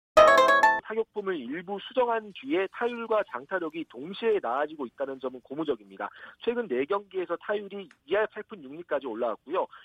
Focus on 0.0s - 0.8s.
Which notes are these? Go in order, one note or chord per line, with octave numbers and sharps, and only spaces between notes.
C3 E3 A3 D#5
C#5
C5
C#5
A5